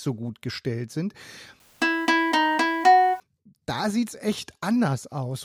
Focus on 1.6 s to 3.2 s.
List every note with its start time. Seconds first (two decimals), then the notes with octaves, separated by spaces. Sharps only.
1.82 E4
2.08 E4
2.33 D#4
2.59 E4
2.85 F#4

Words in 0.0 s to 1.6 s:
so gut gestellt sind,